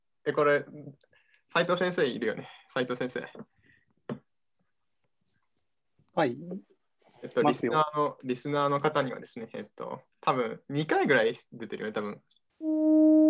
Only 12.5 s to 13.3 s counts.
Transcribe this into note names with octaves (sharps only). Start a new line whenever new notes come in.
D#4